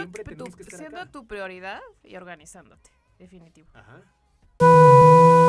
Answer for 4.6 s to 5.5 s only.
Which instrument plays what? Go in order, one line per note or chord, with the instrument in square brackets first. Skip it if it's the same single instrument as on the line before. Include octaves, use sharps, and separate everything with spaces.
[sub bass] E3 [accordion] B4
[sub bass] D#3
C#3
D#3
E3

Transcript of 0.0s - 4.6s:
siempre tu- tenemos que estar siendo acá. tu prioridad y organizándote, definitivo. Ajá.